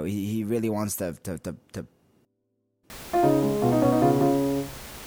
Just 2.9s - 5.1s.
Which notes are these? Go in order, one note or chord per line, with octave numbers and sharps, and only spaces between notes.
F4
C#3 D#4
G#3
B2 F4
D#4
B2 C#4
D#4
C#3 F4
C#3 F4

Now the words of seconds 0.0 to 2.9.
he, he really wants to to, to, to